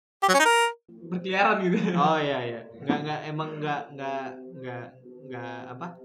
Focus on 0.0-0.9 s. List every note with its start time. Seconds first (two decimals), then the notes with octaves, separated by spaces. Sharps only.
0.23 G4
0.28 F#3
0.34 C#4
0.40 D#4
0.45 A#4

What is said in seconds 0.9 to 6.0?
berkeliaran gitu. Oh iya iya. Nggak nggak emang nggak nggak nggak nggak apa